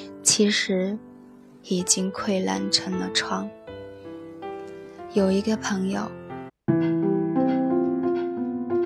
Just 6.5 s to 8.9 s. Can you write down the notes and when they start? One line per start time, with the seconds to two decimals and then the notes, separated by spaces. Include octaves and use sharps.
6.68 E3
7.02 G3
7.36 C4
7.70 F4
8.03 F4
8.37 B3
8.70 F4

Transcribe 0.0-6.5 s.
其实已经溃烂成了疮。有一个朋友，